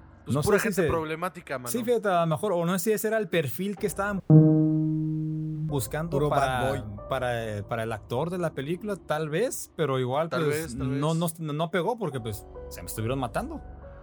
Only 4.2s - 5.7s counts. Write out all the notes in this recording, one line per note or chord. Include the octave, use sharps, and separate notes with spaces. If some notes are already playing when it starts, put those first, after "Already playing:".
D#3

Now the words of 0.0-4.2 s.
Pues No pura sé si gente se- problemática, mano. Sí, fíjate, a lo mejor, o no sé si ese era el perfil que estaban